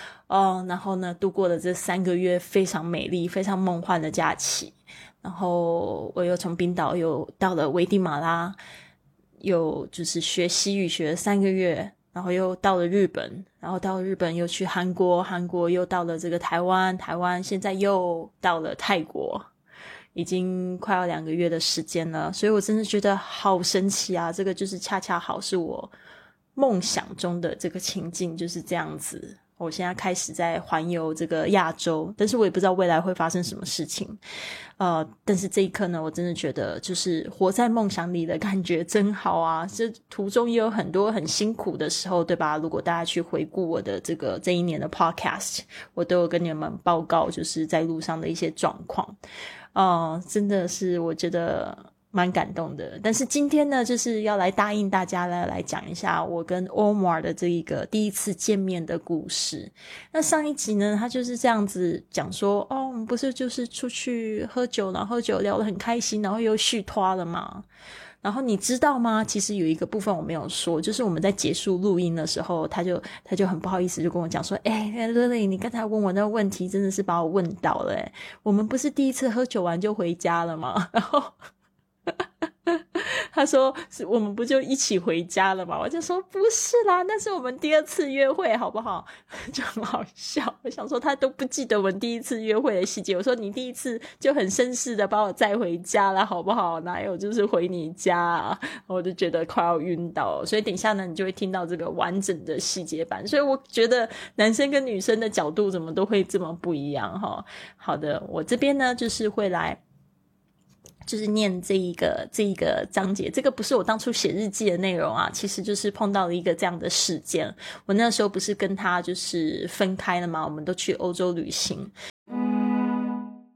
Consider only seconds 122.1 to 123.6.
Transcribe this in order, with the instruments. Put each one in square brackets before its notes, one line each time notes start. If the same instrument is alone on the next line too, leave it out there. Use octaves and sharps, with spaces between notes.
[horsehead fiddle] G#3 B3